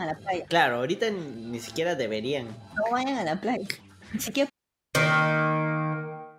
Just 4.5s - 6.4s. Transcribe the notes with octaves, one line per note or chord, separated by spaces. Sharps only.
D#3 A#3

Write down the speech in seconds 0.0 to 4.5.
a la playa. Claro, ahorita ni ni siquiera deberían. No vayan a la playa. Ni siquiera